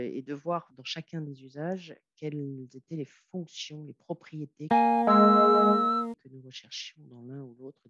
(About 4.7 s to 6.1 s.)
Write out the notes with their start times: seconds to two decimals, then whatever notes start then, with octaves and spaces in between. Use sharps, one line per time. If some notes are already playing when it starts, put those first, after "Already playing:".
4.71 A#3 G#5
5.07 G#3 E6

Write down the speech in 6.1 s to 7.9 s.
que nous recherchions dans l'un ou l'autre